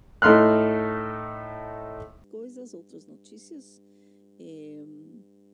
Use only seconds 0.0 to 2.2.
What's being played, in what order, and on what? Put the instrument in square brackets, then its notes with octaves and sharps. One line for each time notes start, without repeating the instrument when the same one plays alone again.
[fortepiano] A2 A3 D#4 C6 F6 F#6